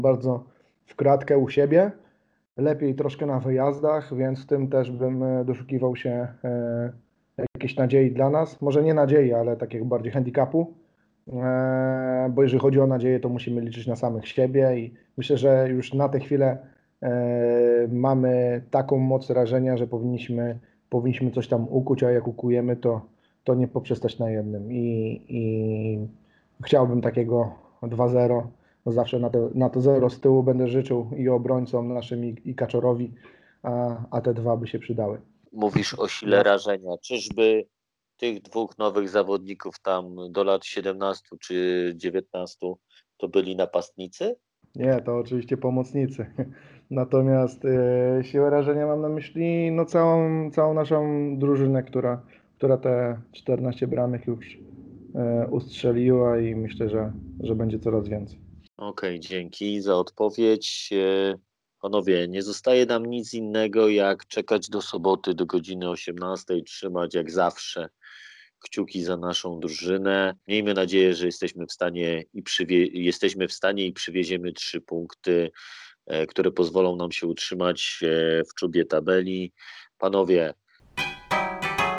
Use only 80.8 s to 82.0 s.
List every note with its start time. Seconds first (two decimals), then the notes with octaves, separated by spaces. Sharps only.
80.97 B4 G5 G#5
81.31 F#3 G3 D#4 E4 G4
81.62 G4 A4 B4
81.78 F#3 A3 G#4 B4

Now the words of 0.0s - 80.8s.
bardzo w kratkę u siebie, lepiej troszkę na wyjazdach, więc w tym też bym e, doszukiwał się e, jakiejś nadziei dla nas. Może nie nadziei, ale takiego bardziej handicapu. E, bo jeżeli chodzi o nadzieję, to musimy liczyć na samych siebie i myślę, że już na tę chwilę e, mamy taką moc rażenia, że powinniśmy, powinniśmy coś tam ukuć, a jak ukujemy, to, to nie poprzestać na jednym. I, i chciałbym takiego 2-0. No zawsze na, te, na to 0 z tyłu będę życzył i obrońcom naszym, i, i Kaczorowi, a, a te dwa by się przydały. Mówisz o sile rażenia. Czyżby tych dwóch nowych zawodników tam do lat 17 czy 19 to byli napastnicy? Nie, to oczywiście pomocnicy. Natomiast e, siłę rażenia mam na myśli no, całą, całą naszą drużynę, która, która te 14 bramek już e, ustrzeliła i myślę, że, że będzie coraz więcej. Okej, dzięki za odpowiedź. E, Panowie, nie zostaje nam nic innego, jak czekać do soboty do godziny 18, trzymać jak zawsze kciuki za naszą drużynę. Miejmy nadzieję, że jesteśmy w stanie i, przywie- jesteśmy w stanie i przywieziemy trzy punkty, e, które pozwolą nam się utrzymać e, w czubie tabeli. Panowie,